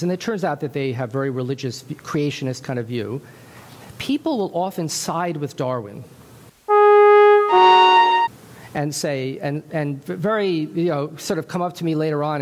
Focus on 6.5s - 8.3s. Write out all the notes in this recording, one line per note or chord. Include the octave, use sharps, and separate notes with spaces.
G#4
F#4 A#5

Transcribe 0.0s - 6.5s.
And it turns out that they have very religious, creationist kind of view. People will often side with Darwin